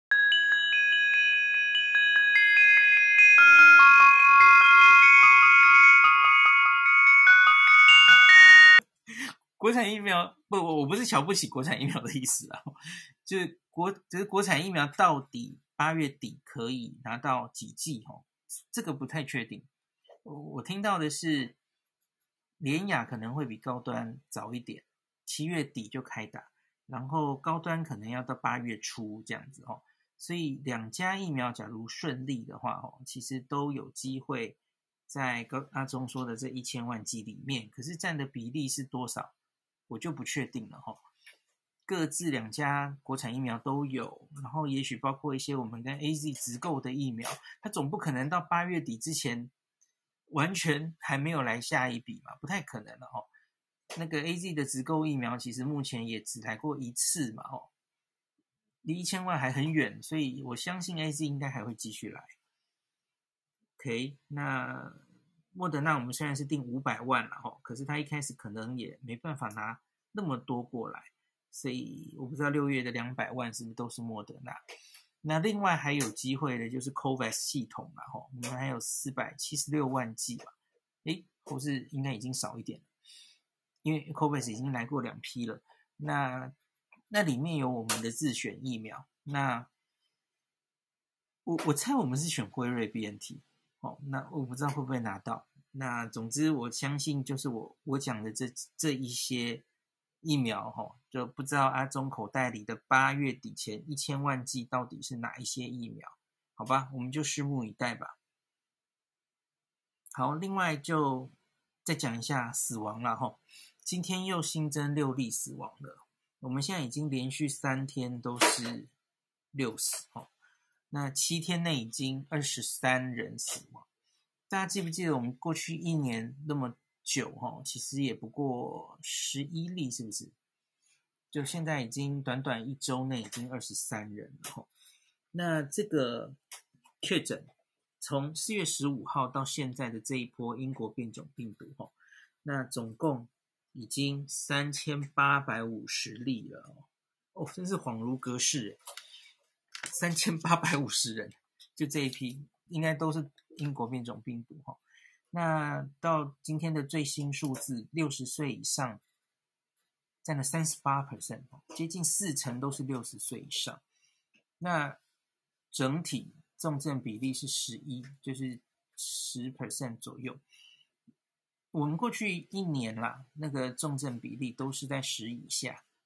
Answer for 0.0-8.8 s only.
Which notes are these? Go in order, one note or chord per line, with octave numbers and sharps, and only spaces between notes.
G#6
F#7
G#6
D#7
F#7
D#7
D#7
D#7
F#7
G#6
G#6
C7
D#7
C7
D#7
D#7
F6
F6
C#6
C#6
D#7
C7
F6
D#7
C#7
D#6
D#6
C#7
C#7
D#6
D#6
D#6
D#6
C#7
C#7
F#6
D#6
C#7
F7
F#6
A#6
A#6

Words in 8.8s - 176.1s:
国产疫苗不，我我不是瞧不起国产疫苗的意思啊，就是国，就是国产疫苗到底。八月底可以拿到几剂？哦，这个不太确定。我我听到的是，联雅可能会比高端早一点，七月底就开打，然后高端可能要到八月初这样子哦。所以两家疫苗假如顺利的话，哦，其实都有机会在高阿中说的这一千万剂里面，可是占的比例是多少，我就不确定了哈。各自两家国产疫苗都有，然后也许包括一些我们跟 AZ 直购的疫苗，它总不可能到八月底之前完全还没有来下一笔嘛，不太可能了哦。那个 AZ 的直购疫苗其实目前也只来过一次嘛，哦，离一千万还很远，所以我相信 AZ 应该还会继续来。OK，那 莫德纳我们虽然是定五百万了哈，可是他一开始可能也没办法拿那么多过来。所以我不知道六月的两百万是不是都是莫德纳。那另外还有机会的就是 COVAX 系统了，吼，我们还有四百七十六万剂吧？诶，或是应该已经少一点了，因为 COVAX 已经来过两批了。那那里面有我们的自选疫苗，那 我我猜我们是选辉瑞 BNT，哦，那我不知道会不会拿到。那总之我相信就是我我讲的这这一些。疫苗哈，就不知道阿中口袋里的八月底前一千万剂到底是哪一些疫苗？好吧，我们就拭目以待吧。好，另外就再讲一下死亡了哈。今天又新增六例死亡了，我们现在已经连续三天都是六死哈。那七天内已经二十三人死亡，大家记不记得我们过去一年那么？久哈，其实也不过十一例，是不是？就现在已经短短一周内已经二十三人了哈。那这个确诊从四月十五号到现在的这一波英国变种病毒哈，那总共已经三千八百五十例了哦，哦，真是恍如隔世，三千八百五十人，就这一批应该都是英国变种病毒哈。那到今天的最新数字，六十岁以上 占了三十八 percent，接近四成都是六十岁以上。那整体重症比例是十一，就是 十 percent 左右。我们过去一年啦，那个重症比例都是在十以下，